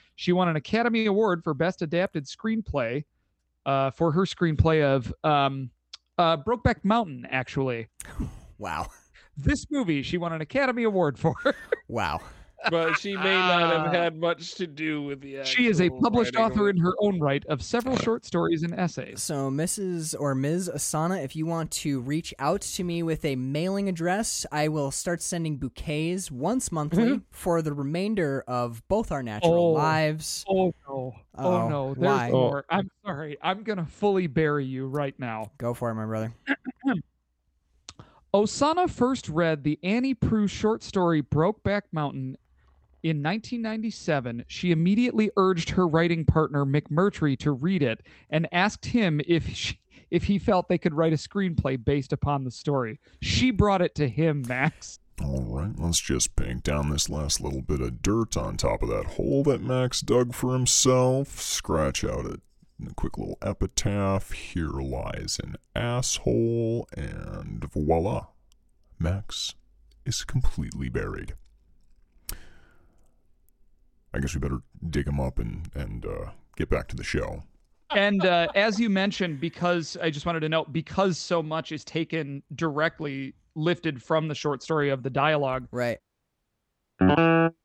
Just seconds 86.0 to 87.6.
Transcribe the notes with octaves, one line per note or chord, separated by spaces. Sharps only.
F#2
D3
E3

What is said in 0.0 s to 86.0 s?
She won an Academy Award for Best Adapted Screenplay uh, for her screenplay of um, uh, Brokeback Mountain, actually. Wow, This movie she won an Academy Award for. wow. but she may not have ah. had much to do with the. She is a published writing author in her own right of several short stories and essays. So, Mrs. or Ms. Asana, if you want to reach out to me with a mailing address, I will start sending bouquets once monthly mm-hmm. for the remainder of both our natural Oh. lives. Oh no! Oh, Uh-oh. no! There's Why? more. I'm sorry. I'm gonna fully bury you right now. Go for it, my brother. Ossana first read the Annie Proulx short story Brokeback Mountain in 1997. She immediately urged her writing partner McMurtry to read it and asked him if she, if he felt they could write a screenplay based upon the story. She brought it to him, Max. All right, let's just paint down this last little bit of dirt on top of that hole that Max dug for himself. Scratch out a, a quick little epitaph. Here lies an asshole, and voila, Max is completely buried. I guess we better dig him up and and uh, get back to the show. and uh, as you mentioned, because I just wanted to note, because so much is taken directly lifted from the short story of the dialogue, Right.